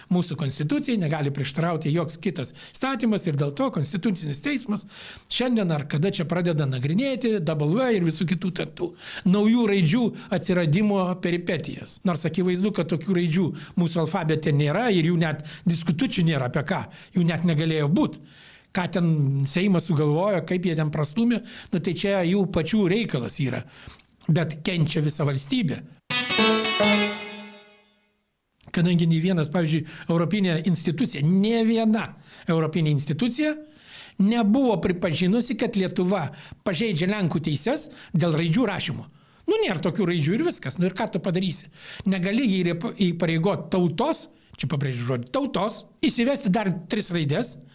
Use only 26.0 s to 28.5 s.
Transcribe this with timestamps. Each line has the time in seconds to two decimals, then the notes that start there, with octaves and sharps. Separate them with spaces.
26.11 B3
26.31 F#4
26.38 A3 E4
26.65 F#4
26.80 G#3 A4
26.93 G#4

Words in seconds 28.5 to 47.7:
Kadangi nei vienas, pavyzdžiui, Europinė institucija, ne viena Europinė institucija nebuvo pripažinusi, kad Lietuva pažeidžia Lenkų teises dėl raidžių rašymo. Nu, nėra tokių raidžių ir viskas. Nu ir ką tu padarysi? Negali įpareigoti tautos, čia pabrėžiu žodį, tautos, įsivesti dar tris raidės,